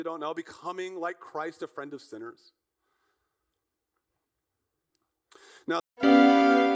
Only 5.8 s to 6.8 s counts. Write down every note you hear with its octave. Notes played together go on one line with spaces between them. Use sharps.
B3 C#4 G4 D5 F5 D#6